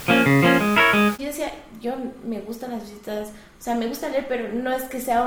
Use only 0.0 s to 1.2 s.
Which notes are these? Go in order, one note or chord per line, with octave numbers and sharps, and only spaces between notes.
F3 A#3 C#4
C#3
F3 A#3 C#4
G#3
E4 A#4 C#5
G#3